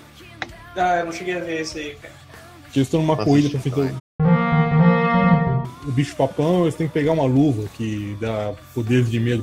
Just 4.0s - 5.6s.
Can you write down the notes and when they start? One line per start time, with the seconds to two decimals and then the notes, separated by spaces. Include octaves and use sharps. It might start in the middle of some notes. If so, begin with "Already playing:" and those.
4.20 D#3
4.25 F3 A#3
4.52 D#3
4.71 D#3
4.79 F3 A#3
5.14 F#3
5.24 F3
5.33 D#3
5.47 C3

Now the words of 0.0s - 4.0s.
Ah, eu não cheguei a ver esse aí, cara. Que eles estão numa Nossa, corrida pra enfrentar